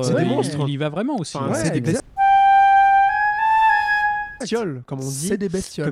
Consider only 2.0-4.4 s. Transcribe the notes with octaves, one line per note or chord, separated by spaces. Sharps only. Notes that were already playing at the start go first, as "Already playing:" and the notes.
G5
G#5
A5
G#5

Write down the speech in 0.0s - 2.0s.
C'est euh, des il- monstres. Il y va vraiment aussi. Enfin, Ouais, c'est des exact.